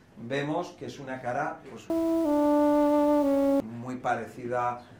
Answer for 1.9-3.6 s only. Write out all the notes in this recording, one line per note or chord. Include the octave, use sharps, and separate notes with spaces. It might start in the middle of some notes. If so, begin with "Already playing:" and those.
Already playing: E4
D4
C#4